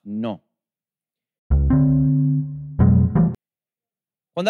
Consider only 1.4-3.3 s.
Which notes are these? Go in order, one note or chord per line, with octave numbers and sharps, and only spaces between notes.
C#2
D3 C4
F2 B2 F#3 G#3
E3 F3 G3 A3